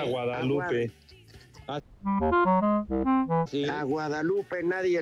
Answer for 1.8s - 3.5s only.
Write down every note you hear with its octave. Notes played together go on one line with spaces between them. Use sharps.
G3
D#2
F4
F#3
G#3
C2
C4
E3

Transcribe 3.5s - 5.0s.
sí. A Guadalupe nadie